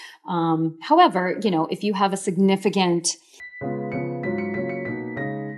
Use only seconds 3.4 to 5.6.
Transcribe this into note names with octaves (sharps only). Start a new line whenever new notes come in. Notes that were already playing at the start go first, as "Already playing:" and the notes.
Already playing: B6
C#3 G#3 B3 F4
C#3 F3 B3 C#7
G#2 F#3 C#4 F4 B6
C#7
C#3 F#3 A#3 C#4 F4 B6
C#7
B2 A#3 D#4 B6
C#3 G#3 D#4 A#6